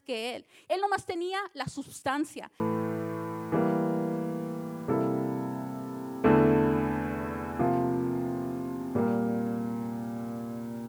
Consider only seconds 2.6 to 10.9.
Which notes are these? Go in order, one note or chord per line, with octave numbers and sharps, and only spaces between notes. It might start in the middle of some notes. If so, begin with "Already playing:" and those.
Already playing: A2 E3 A3
E3 G3 A#3
C3 G3 A#3 E4 A4
E2 D3 A3 E4
C3 F3 A#3 F4
A#2 G3 A#3